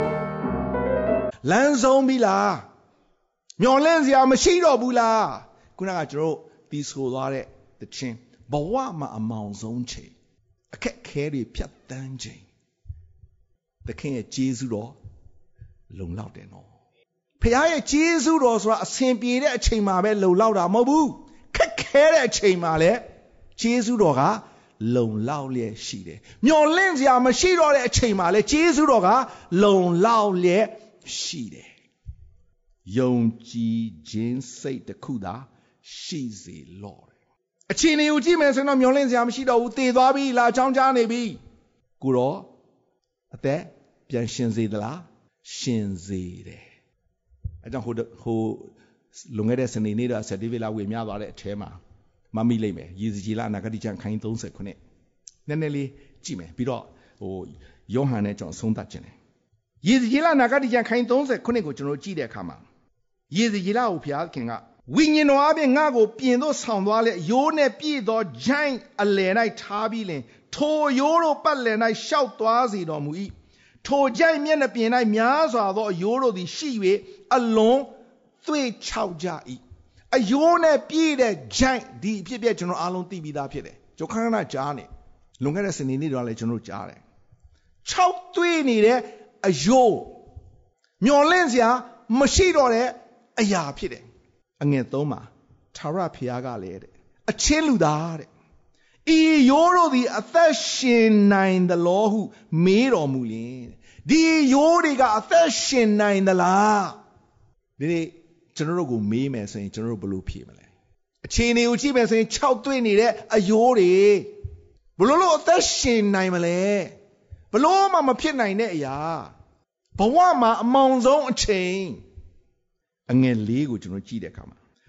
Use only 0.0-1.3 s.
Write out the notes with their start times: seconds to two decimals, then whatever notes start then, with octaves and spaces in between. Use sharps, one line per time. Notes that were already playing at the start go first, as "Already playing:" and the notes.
Already playing: D#2 D#3 G3 D#4 A4
0.42 C2 B2 G3
0.74 B4
0.86 C5
0.96 D#5
1.07 B2 A3 D#4 E5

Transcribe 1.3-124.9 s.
လမ်းဆုံးပြီလားမျောလင့်စရာမရှိတော့ဘူးလားခုနကကျွန်တော်ဒီဆိုသွားတဲ့တခြင်းဘဝမှာအမောင်ဆုံးချိန်အခက်ခဲတွေဖြတ်တန်းချိန်သခင်ရဲ့ကျေးဇူးတော်လုံလောက်တယ်နော်ဖခင်ရဲ့ကျေးဇူးတော်ဆိုတာအစဉ်ပြေတဲ့အချိန်မှာပဲလုံလောက်တာမဟုတ်ဘူးခက်ခဲတဲ့အချိန်မှာလည်းကျေးဇူးတော်ကလုံလောက်လျက်ရှိတယ်မျော်လင့်စရာမရှိတော့တဲ့အချိန်မှာလည်းကျေးဇူးတော်ကလုံလောက်လျက်ရှိတယ်ယုံကြည်ခြင်းစိတ်တစ်ခုသာရှိစေလော့အချိန်လေးကိုကြည့်မယ်ဆိုတော့မျော်လင့်စရာမရှိတော့ဘူးတည်သွားပြီလားအချောင်းကြားနေပြီကိုတော့အသက်ပြန်ရှင်စေသလားရှင်စေတယ်အဲကြောင့်ဟိုဟိုလွန်ခဲ့တဲ့စနေနေ့တော့ဆက်ဒီဗီလာဝေများသွားတဲ့အထဲမှာ မမိလိမ့်မယ်ယေဇကြီးလာနာဂတိကျမ်းခိုင်း30ခုနှစ် နည်းနည်းလေးကြည့်မယ်ပြီးတော့ဟိုယောဟန်နဲ့ကျွန်တော်ဆုံးသတ်ခြင်းတယ် ယေဇကြီးလာနာဂတိကျမ်းခိုင်း30ခုနှစ်ကိုကျွန်တော်ကြည့်တဲ့အခါမှာ ယေဇကြီးလာကိုဘုရားခင်ကဝိညာဉ်တော်အပြင်ငါ့ကိုပြင်သို့ဆောင်သွားလေရိုးနဲ့ပြည့်သောဂျိုင်းအလယ်၌ထားပြီးလင်ထိုရိုးတို့ပတ်လည်၌ရှောက်သွားစေတော်မူ၏ထိုကြိုက်မျက်နှာပြင်၌များစွာသောအယိုးတို့သည်ရှိ၍အလွန်သွေ့ချောက်ကြ၏အယိုးနဲ့ပြည့်တဲ့ကြိုက်ဒီအဖြစ်ပြက်ကျွန်တော်အားလုံးသိပြီးသားဖြစ်တယ်ကျွန်တော်ခဏခဏကြားနေလွန်ခဲ့တဲ့စနေနေ့တော့လည်းကျွန်တော်ကြားတယ်ချောက်သွေ့နေတဲ့အယိုးမျော်လင့်စရာမရှိတော့တဲ့အရာဖြစ်တယ်အငယ်သုံးမှာသာရဖျားကလည်းတဲ့အချင်းလူသားတဲ့ဤရိုးတို့သည်အသက်ရှင်နိုင်သလောဟုမေးတော်မူလင်ဒီရိုးတွေကအသက်ရှင်နိုင်သလားဒီနေ့ကျွန်တော်တို့ကိုမေးမယ်ဆိုရင်ကျွန်တော်တို့ဘယ်လိုဖြေမလဲ အခြေအနေကိုကြည့်မယ်ဆိုရင်6တွေ့နေတဲ့အယိုးတွေ ဘလို့လို့အသက်ရှင်နိုင်မလဲဘလို့မှမဖြစ်နိုင်တဲ့အရာဘဝမှာအမောင်ဆုံးအချိန်အငယ်လေးကိုကျွန်တော်ကြည့်တဲ့အခါမှာ